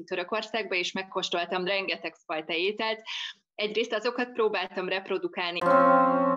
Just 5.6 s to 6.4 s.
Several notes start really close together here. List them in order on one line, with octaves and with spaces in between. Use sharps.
F3 C#4 C4